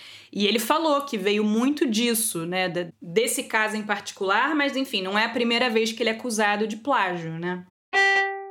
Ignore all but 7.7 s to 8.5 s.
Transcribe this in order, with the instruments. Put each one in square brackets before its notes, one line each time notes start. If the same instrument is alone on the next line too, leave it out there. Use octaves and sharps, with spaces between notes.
[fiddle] G4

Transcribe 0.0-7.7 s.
E ele falou que veio muito disso, né? Desse caso em particular, mas enfim, não é a primeira vez que ele é acusado de plágio, né?